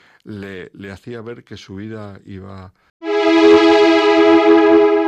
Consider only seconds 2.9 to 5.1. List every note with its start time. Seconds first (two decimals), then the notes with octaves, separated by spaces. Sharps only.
3.00 E4 G#4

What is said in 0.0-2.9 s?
le, le hacía ver que su vida iba